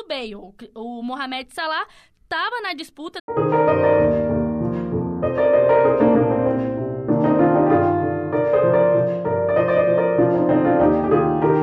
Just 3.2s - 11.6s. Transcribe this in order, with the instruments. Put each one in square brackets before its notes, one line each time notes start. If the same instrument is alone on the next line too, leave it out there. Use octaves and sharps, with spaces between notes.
[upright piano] A#4
D#3 G#4 C5
A#4 D5
G2 C5 D#5
A#4 D5
D#2
D#2
F3
F2
F2 C5 D#5
A#4 D5
C3 C5 D#5
A#4 D5
C2 G#4 C5
A#3 D4
A#2 A#3 D4
C4
C2 C4
C3
D#3 A#3 D4
C4 D#4
D#3 D4 F4
D#4 G4
G4
G2 F4 G#4
D3
D3 A#4 D5
G#4 C5
F3
A#4 D5
F3
G2 A#4 D5
D5
F3 C5 D#5
D5
C5 D#5
F3
A#4 D5
F3 D4 F4
C4 D#4
D3 C4 D#4
D4 F4
D#2 D#4 G4
G4
D#3 F4 G#4
D#3 G4 A#4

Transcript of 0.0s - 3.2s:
Bale. O, o Mohamed Salah estava na disputa